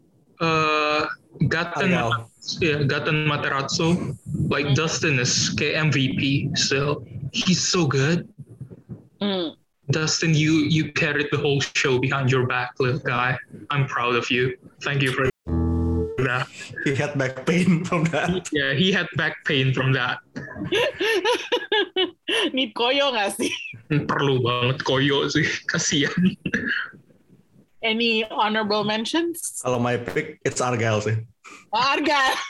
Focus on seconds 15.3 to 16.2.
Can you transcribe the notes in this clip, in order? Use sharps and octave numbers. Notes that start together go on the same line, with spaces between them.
E1 E2 A4